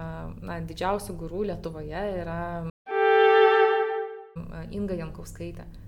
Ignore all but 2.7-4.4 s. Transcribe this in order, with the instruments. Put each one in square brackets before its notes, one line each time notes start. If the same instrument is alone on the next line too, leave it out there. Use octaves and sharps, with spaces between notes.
[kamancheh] G4 A4